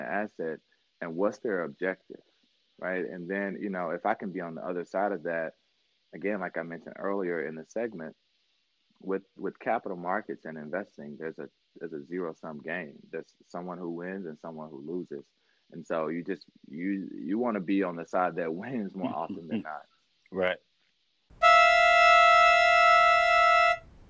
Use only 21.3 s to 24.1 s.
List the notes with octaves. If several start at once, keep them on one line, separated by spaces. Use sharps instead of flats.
E5 F5 E6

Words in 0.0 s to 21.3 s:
asset and what's their objective, right? And then, you know, if I can be on the other side of that, again, like I mentioned earlier in the segment, with with capital markets and investing, there's a there's a zero sum game. There's someone who wins and someone who loses. And so you just you you want to be on the side that wins more often than not. Right.